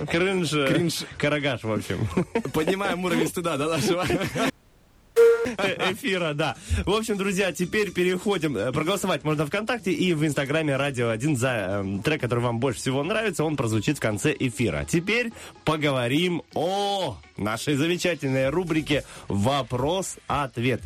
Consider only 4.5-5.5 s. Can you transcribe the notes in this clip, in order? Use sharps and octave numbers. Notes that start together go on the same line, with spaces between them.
A#4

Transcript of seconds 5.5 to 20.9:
эфира, да. В общем, друзья, теперь переходим. Э, Проголосовать можно ВКонтакте и в Инстаграме Радио 1 за э, трек, который вам больше всего нравится. Он прозвучит в конце эфира. Теперь поговорим о нашей замечательной рубрике «Вопрос-ответ».